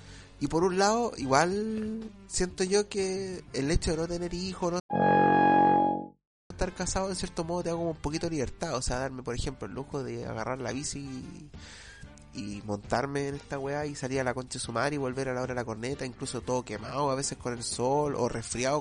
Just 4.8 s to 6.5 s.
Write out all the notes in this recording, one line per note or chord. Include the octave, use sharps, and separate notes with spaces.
F#1 G#5